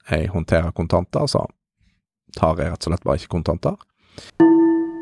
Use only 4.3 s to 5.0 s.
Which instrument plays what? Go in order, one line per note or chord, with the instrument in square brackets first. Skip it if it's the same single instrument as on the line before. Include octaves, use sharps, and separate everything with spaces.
[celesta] E4